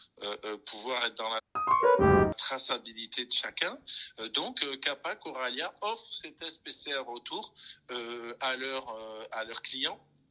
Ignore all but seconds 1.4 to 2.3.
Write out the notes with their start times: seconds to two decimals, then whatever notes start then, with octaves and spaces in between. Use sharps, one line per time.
1.55 D#6
1.67 C6 C#6
1.83 A#4 B4 C#5
1.99 F#1 D2 G#2 G4
2.18 D#4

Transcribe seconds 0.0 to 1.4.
euh, euh, pouvoir être dans la